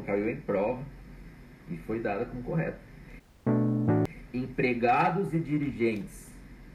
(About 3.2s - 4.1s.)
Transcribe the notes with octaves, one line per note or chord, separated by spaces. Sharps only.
B2 A3 D4
A2 E3 D4 F#4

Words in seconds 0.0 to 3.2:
caiu em prova, e foi dada como correta